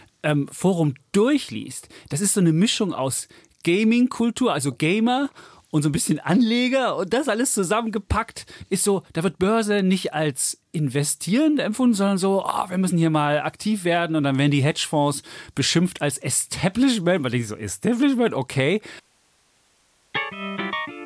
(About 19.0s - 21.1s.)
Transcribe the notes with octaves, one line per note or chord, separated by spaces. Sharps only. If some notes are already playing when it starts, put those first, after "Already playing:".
G#4 A4 C#5 D5
G3 D#5 E5
F#3 G3 E4 F4 G4
D#5 A#5 C#6 D6
D4 F4 A4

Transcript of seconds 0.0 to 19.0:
ähm, Forum durchliest, das ist so eine Mischung aus Gaming-Kultur, also Gamer und so ein bisschen Anleger und das alles zusammengepackt ist so, da wird Börse nicht als investierend empfunden, sondern so, oh, wir müssen hier mal aktiv werden und dann werden die Hedgefonds beschimpft als Establishment. Man denkt so, Establishment, okay.